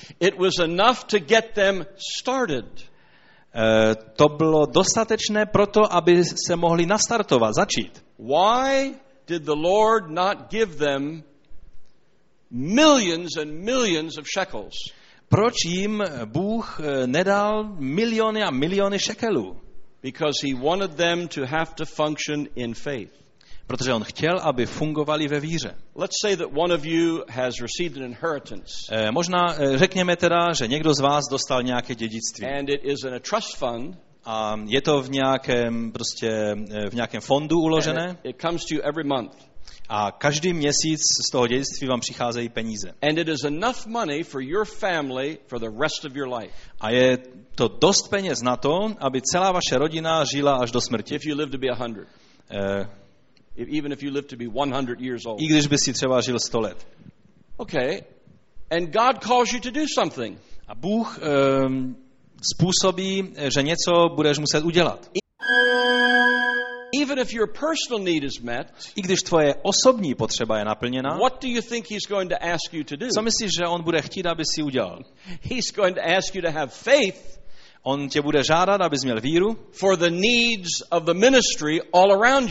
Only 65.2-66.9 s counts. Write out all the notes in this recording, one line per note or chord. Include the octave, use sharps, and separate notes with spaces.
B3 G6 G#6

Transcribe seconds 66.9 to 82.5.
Even if your personal need is met, I když tvoje osobní potřeba je naplněna, what do you think he's going to ask you to do? co myslíš, že on bude chtít, aby si udělal? He's going to ask you to have faith On tě bude žádat, abys měl víru, for the needs of the ministry all around